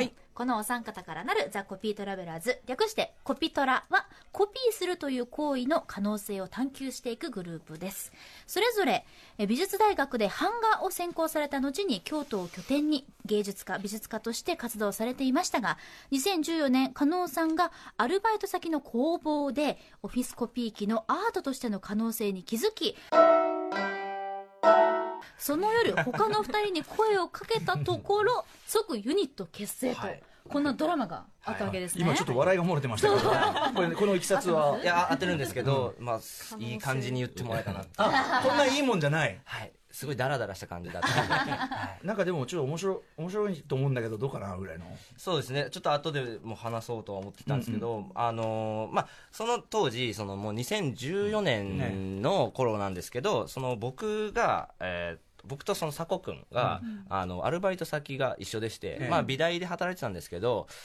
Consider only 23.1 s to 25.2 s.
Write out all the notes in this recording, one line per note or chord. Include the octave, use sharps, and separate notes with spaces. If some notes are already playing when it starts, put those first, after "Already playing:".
D#4 F#4 E5
G3 G4
A3 E4 F#4 E5 A#5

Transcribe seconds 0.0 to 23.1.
はいこのお三方からなるザ・コピートラベラーズ。略して、コピトラは、コピーするという行為の可能性を探求していくグループです。それぞれ、美術大学で版画を専攻された後に京都を拠点に芸術家、美術家として活動されていましたが、2014年、加納さんがアルバイト先の工房でオフィスコピー機のアートとしての可能性に気づき、